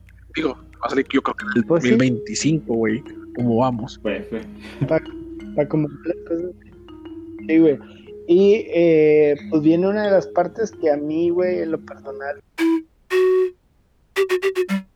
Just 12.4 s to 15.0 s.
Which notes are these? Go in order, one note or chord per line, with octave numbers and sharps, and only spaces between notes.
E4
F#4
G4
F#4
G4
F#4
G3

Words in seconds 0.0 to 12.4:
Digo, va a salir yo creo que en el Pues sí. 2025, güey, como vamos. Pues, güey. para como. Sí, güey. Y eh, pues viene una de las partes que a mí, güey, en lo personal